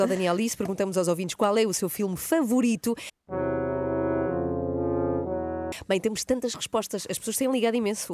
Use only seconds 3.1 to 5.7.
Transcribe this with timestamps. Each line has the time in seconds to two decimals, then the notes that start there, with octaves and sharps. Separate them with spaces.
3.29 E2 C3 E3 F#3
4.26 F2 C#3 F3
4.75 F3
5.22 E2 B2 F#3